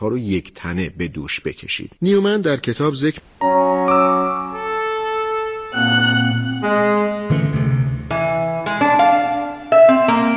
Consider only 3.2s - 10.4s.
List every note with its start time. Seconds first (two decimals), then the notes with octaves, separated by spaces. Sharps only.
3.41 F#3 C#4 A#5
3.88 D6 E6
4.54 A4
5.74 A#2 A#3 C4 F#5 F#6
6.63 G#3
7.30 D3 E3 A3 C#4
7.53 D2 C3
8.10 E3
8.66 G#3
8.81 D4
8.99 F5
9.72 E5
9.88 C4
10.08 A#3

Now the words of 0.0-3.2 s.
ها رو یک تنه به دوش بکشید. نیومن در کتاب ذکر